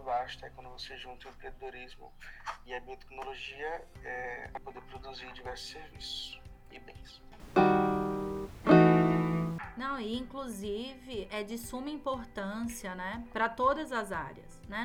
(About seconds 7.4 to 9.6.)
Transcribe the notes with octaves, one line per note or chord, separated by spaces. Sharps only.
D#3 G3 F#4
E3 A3 D#4 F#4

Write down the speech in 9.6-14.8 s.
Não, e inclusive é de suma importância, né, para todas as áreas, né?